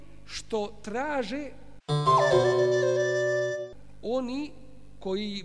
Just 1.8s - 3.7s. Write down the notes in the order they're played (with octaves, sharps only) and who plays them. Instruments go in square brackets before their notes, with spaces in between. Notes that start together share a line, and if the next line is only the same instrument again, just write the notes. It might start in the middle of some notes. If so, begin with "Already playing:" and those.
[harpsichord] D3
[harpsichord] C3 [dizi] C6
[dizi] D5
[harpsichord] B2 [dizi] C5
[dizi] D5
D5
D5
C5
D5